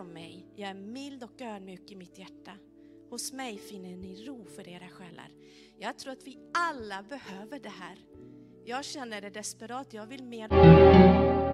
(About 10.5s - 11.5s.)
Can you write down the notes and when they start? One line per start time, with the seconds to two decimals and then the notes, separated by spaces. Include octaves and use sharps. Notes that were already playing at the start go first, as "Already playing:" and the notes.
Already playing: E2 B2 G3 C#4 G4
10.63 E3
10.94 F#3